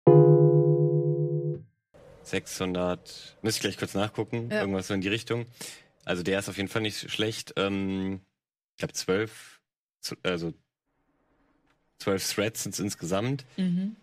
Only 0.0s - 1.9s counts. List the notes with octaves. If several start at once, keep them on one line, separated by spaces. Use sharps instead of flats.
D3 D#3 F4 G#4 B4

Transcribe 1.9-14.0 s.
600, müsste ich gleich kurz nachgucken, Ja. irgendwas so in die Richtung. Also der ist auf jeden Fall nicht schlecht. Ähm, ich glaube 12, z- also 12 Threads sind insgesamt Mhm.